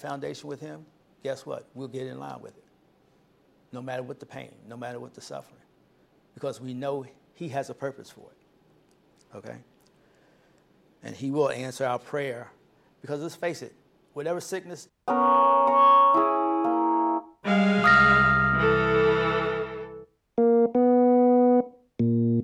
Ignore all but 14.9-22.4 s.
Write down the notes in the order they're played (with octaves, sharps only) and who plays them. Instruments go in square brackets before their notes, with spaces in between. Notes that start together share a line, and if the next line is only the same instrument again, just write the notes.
[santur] B3 C#4 A#4
G#5 A#5 C#6
E4 G#4
A#3
[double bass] G3 [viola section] G#3 F5
[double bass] C2 [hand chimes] D#6 F6 A#6
[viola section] E3 A4
[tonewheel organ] A#3
B3
A#2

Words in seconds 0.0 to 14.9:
foundation with Him, guess what? We'll get in line with it. No matter what the pain, no matter what the suffering. Because we know He has a purpose for it. Okay? And He will answer our prayer. Because let's face it, whatever sickness,